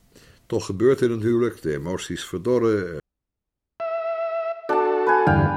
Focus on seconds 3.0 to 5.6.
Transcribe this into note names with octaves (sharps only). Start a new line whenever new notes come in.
E5
D4 F#4 A4 A5
B4 G#5
E2 G2 D3 F5 G5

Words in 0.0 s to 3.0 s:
toch gebeurt in een huwelijk. De emoties verdorren.